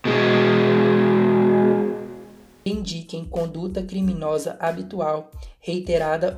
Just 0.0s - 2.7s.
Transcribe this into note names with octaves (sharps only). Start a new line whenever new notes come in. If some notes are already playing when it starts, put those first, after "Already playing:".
B2 G#3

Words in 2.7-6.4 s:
indiquem conduta criminosa habitual, reiterada